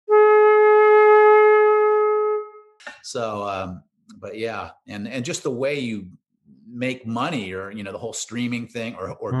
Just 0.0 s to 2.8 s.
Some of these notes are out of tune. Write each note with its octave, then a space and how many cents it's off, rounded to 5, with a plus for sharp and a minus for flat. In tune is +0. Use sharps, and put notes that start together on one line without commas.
G#4 +40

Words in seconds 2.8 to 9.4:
so. Um, but yeah, and and just the way you make money, or you know, the whole streaming thing, or or mm.